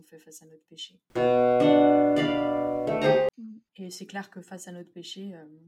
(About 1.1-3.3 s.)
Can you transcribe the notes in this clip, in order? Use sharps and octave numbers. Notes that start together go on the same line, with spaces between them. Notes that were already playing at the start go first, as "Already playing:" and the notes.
B2
D4 F#5
D5 F5 B5
A3
G4 G#4 C5 A#5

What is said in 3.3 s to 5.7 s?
Mm. Et c'est clair que face à notre péché, euh,